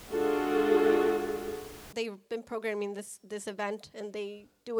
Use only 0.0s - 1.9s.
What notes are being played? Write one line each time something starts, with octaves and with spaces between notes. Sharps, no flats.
G#3 D4 F4 F#4 G#4 A4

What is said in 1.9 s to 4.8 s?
they've been programming this this event and they do